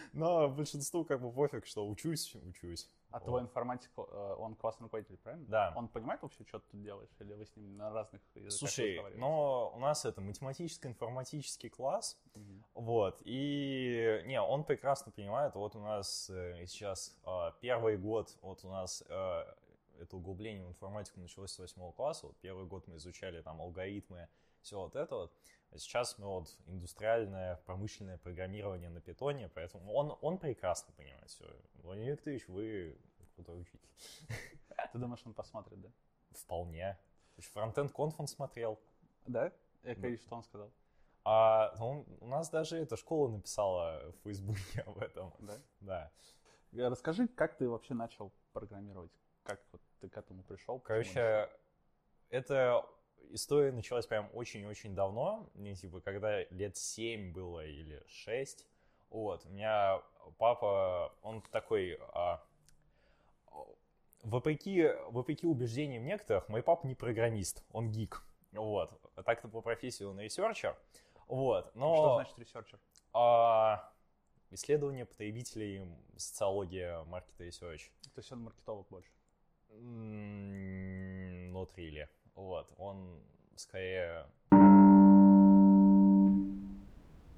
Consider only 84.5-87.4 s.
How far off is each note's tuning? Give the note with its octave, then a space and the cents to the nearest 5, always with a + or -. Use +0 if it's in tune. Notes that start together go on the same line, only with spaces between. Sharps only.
G3 +0 D4 +0 A#5 +0